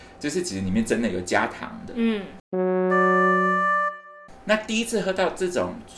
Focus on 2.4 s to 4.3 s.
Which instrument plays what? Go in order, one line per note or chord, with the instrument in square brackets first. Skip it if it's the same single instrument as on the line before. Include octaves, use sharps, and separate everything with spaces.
[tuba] F#3
[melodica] D5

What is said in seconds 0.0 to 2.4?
就是其实里面真的有加糖的。嗯，